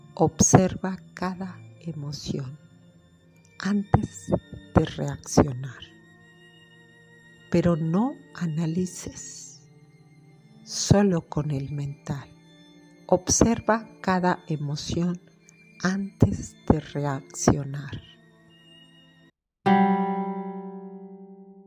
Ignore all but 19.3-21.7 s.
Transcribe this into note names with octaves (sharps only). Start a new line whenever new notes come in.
F#3 G3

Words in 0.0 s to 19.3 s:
observa cada emoción antes de reaccionar, pero no analices solo con el mental. Observa cada emoción antes de reaccionar.